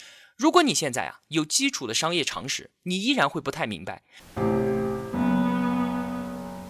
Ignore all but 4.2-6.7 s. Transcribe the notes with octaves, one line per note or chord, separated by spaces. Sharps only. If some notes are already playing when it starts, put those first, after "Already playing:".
A1 C3 G4
F#1 B3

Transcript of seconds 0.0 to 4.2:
如果你现在啊有基础的商业常识，你依然会不太明白，